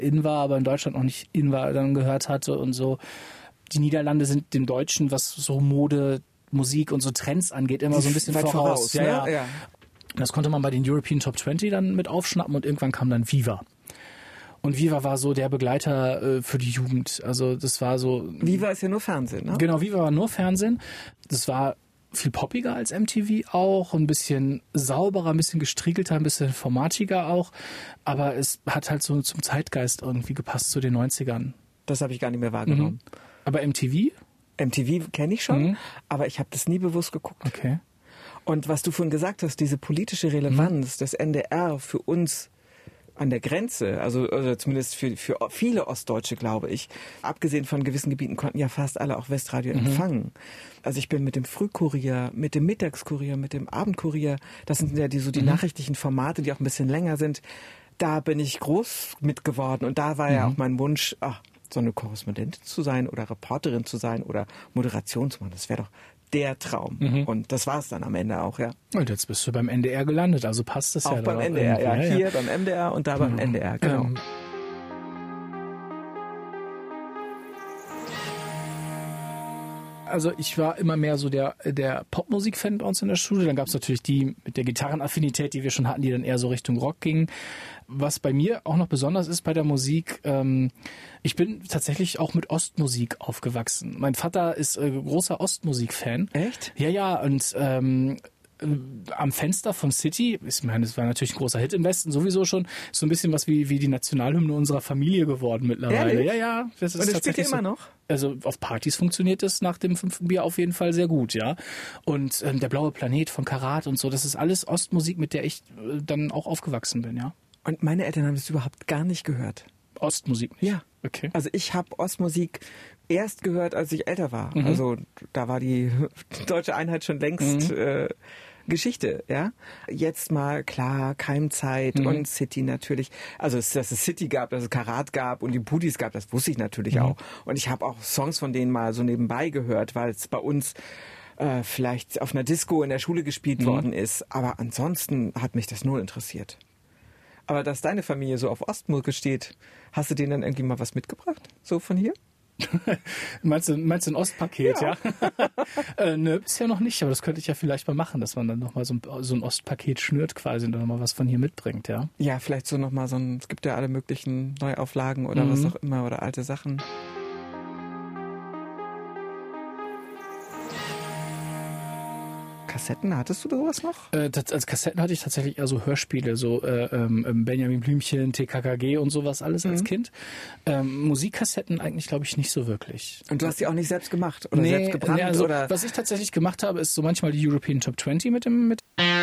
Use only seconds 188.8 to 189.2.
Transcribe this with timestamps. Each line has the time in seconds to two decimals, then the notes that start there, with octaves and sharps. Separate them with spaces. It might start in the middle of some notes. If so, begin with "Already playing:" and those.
188.99 F3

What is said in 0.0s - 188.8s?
in war, aber in Deutschland noch nicht in war, dann gehört hatte und so. Die Niederlande sind dem Deutschen, was so Mode, Musik und so Trends angeht, immer so ein bisschen Weit voraus. ne? ja, ja. ja. Das konnte man bei den European Top 20 dann mit aufschnappen und irgendwann kam dann Viva. Und Viva war so der Begleiter äh, für die Jugend. Also das war so. Viva ist ja nur Fernsehen, ne? Genau, Viva war nur Fernsehen. Das war viel poppiger als MTV auch, ein bisschen sauberer, ein bisschen gestriegelter, ein bisschen formatiger auch. Aber es hat halt so zum Zeitgeist irgendwie gepasst zu den 90ern. Das habe ich gar nicht mehr wahrgenommen. Aber MTV? MTV kenne ich schon, Mhm. aber ich habe das nie bewusst geguckt. Okay. Und was du vorhin gesagt hast, diese politische Mhm. Relevanz des NDR für uns an der Grenze, also, also zumindest für, für viele Ostdeutsche, glaube ich, abgesehen von gewissen Gebieten, konnten ja fast alle auch Westradio Mhm. empfangen. Also ich bin mit dem Frühkurier, mit dem Mittagskurier, mit dem Abendkurier, das sind ja die, so die Mhm. nachrichtlichen Formate, die auch ein bisschen länger sind, da bin ich groß mit geworden und da war ja Mhm. auch mein Wunsch, ach, so eine Korrespondentin zu sein oder Reporterin zu sein oder Moderation zu machen, das wäre doch der Traum. Mhm. Und das war es dann am Ende auch, ja. Und jetzt bist du beim NDR gelandet, also passt das Auch ja. beim NDR, ja. Hier beim MDR und da beim NDR, genau. Ähm, also ich war immer mehr so der, der Popmusik-Fan bei uns in der Schule. Dann gab es natürlich die mit der Gitarrenaffinität, die wir schon hatten, die dann eher so Richtung Rock gingen. Was bei mir auch noch besonders ist bei der Musik, ähm, ich bin tatsächlich auch mit Ostmusik aufgewachsen. Mein Vater ist äh, großer Ostmusik-Fan. Echt? Ja, ja, und ähm, äh, am Fenster von City, ich meine, es war natürlich ein großer Hit im Westen sowieso schon, ist so ein bisschen was wie, wie die Nationalhymne unserer Familie geworden mittlerweile. Ehrlich? Ja, ja. Das ist Und das spielt ihr immer so. noch? Also auf Partys funktioniert das nach dem fünften Bier auf jeden Fall sehr gut, ja. Und ähm, der blaue Planet von Karat und so, das ist alles Ostmusik, mit der ich äh, dann auch aufgewachsen bin, ja. Und meine Eltern haben das überhaupt gar nicht gehört. Ostmusik nicht. Ja. Okay. Also ich habe Ostmusik erst gehört, als ich älter war. Mhm. Also da war die deutsche Einheit schon längst äh, Geschichte, ja. Jetzt mal klar, Keimzeit Mhm. und City natürlich. Also es- dass es City gab, dass es Karat gab und die Pudis gab, das wusste ich natürlich Mhm. auch. Und ich habe auch Songs von denen mal so nebenbei gehört, weil es bei uns äh, vielleicht auf einer Disco in der Schule gespielt Mhm. worden ist. Aber ansonsten hat mich das null interessiert. Aber dass deine Familie so auf Ostmucke steht, hast du denen dann irgendwie mal was mitgebracht? So von hier? meinst, du, meinst du ein Ostpaket, ja? ja? äh, nö, bisher noch nicht, aber das könnte ich ja vielleicht mal machen, dass man dann nochmal so ein, so ein Ostpaket schnürt quasi und dann nochmal was von hier mitbringt, ja? Ja, vielleicht so nochmal so ein, es gibt ja alle möglichen Neuauflagen oder mhm. was auch immer oder alte Sachen. Kassetten, hattest du sowas noch? Äh, das, als Kassetten hatte ich tatsächlich eher so Hörspiele, so äh, ähm, ähm Benjamin Blümchen, TKKG und sowas alles mhm. als Kind. Ähm, Musikkassetten eigentlich, glaube ich, nicht so wirklich. Und du hast die auch nicht selbst gemacht oder nee, selbst gebrannt? Nee, also, oder? Was ich tatsächlich gemacht habe, ist so manchmal die European Top 20 mit, dem, mit